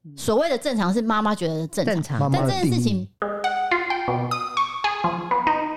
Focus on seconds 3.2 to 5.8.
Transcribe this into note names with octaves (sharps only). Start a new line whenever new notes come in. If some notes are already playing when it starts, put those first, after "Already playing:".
G#3
F#5
F4
G5
B2
D#6
C#6
G#4
F3
B3
D#4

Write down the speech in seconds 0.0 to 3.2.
所谓的正常是妈妈觉得正常，正常，但这件事情。